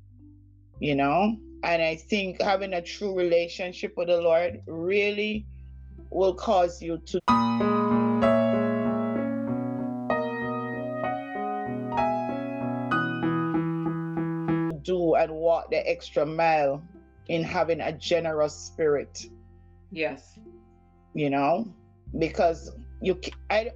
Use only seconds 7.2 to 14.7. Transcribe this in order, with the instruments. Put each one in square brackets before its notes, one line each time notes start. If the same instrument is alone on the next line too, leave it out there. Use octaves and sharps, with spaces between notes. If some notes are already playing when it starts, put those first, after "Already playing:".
[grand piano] A#2 B5 D#6
G#3
A#2
A#2 C#5 E5
G#3
A#2
C#4
B2
B2
A#3 D#5
B2
C#4
C#4 D#5 F#5
G#3
B2
A#5
B2 E5 G#5
C#4
B2
E3 D#6 F#6
E3
E3
E3
E3
E3